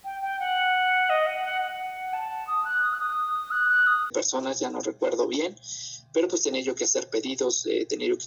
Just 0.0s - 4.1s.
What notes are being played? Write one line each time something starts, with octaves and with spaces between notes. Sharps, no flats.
G5
G5
F#5
D#5
F#5
F#5
F#5
A5
D#6
F#6
D#6
F#6
D#6
F#6
F#6
D#6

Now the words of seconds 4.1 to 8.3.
personas, ya no recuerdo bien, pero pues tenía yo que hacer pedidos, eh, tenía yo que